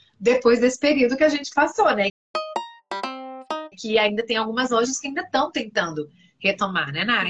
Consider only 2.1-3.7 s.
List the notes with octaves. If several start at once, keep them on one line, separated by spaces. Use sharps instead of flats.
D#5
A#5
G3
C4
D#4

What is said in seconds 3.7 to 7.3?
Que ainda tem algumas lojas que ainda estão tentando retomar, né, Nara?